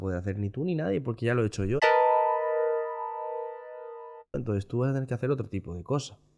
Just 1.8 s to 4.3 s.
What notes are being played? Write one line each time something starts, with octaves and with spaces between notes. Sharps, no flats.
A#4 B4 D#5 A5 B5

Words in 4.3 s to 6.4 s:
Entonces tú vas a tener que hacer otro tipo de cosa.